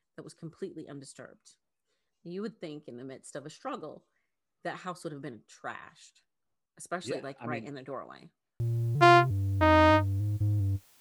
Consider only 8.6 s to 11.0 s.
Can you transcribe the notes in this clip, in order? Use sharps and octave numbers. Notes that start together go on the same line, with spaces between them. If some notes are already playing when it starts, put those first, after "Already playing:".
Already playing: A#2
D3
C3 F4
G2
F2 D#4
G2
G#2
G#2
G2